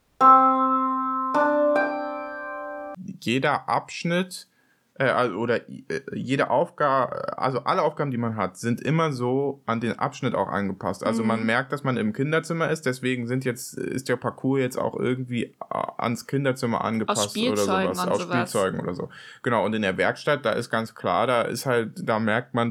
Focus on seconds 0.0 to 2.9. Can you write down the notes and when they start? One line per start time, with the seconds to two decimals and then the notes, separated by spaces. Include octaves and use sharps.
0.21 C4
1.34 D4
1.76 G5